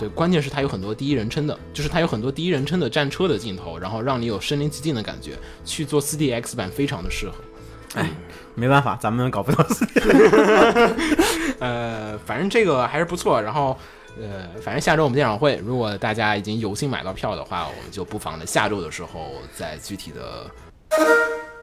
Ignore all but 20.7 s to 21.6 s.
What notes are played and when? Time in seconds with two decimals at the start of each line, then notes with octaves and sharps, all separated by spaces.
20.91 D#5
20.99 D#4
21.06 A#4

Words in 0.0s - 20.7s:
对，关键是它有很多第一人称的，就是它有很多第一人称的战车的镜头，然后让你有身临其境的感觉。去做 4DX 版非常的适合。哎没办法，咱们搞不到。呃，反正这个还是不错。然后，呃，反正下周我们鉴赏会，如果大家已经有幸买到票的话，我们就不妨的下周的时候在具体的